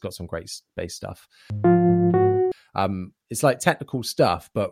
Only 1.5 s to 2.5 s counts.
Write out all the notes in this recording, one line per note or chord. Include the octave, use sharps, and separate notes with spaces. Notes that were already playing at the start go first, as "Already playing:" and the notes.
Already playing: G#2
F3 F4
G#2
G#2 F#4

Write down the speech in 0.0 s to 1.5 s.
got some great bass stuff.